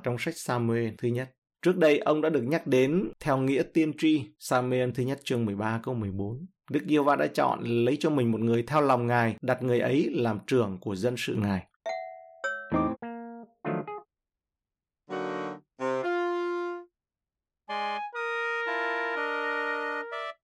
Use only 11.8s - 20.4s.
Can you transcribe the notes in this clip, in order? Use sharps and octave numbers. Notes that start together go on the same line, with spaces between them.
E5 F#5
C#5 E6
E2 A2 C4 D#4 D6
A#3
D#3 F3 F#3 A3 D4 F4
G#4
D3 F#3 A#3 D4 D#4 F#4
C3
F4
G#3 D5 G#5 C6
A#4 D#6
E4 F4 A5
D4 D#5
D5 E5